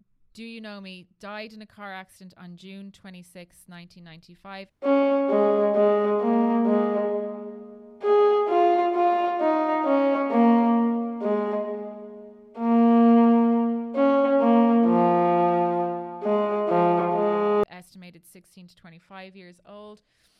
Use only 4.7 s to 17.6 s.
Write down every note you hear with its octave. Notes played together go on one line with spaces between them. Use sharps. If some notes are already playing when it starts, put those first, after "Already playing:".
C#4
G#3
G#3
A#3
G#3
G#4
F4
F4
D#4
C#4
A#3
G#3
A#3
C#4
A#3
F3
G#3
F3
G#3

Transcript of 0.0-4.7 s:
Do you know me? Died in a car accident on June 26, 1995.